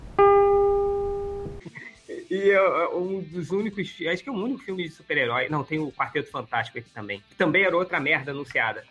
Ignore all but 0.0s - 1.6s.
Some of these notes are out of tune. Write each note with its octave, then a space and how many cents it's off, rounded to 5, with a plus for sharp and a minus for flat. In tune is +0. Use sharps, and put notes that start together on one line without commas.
G4 +40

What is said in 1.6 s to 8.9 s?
E é um dos únicos, acho que é o único filme de super-herói. Não, tem o Quarteto Fantástico aqui também. Que também era outra merda anunciada.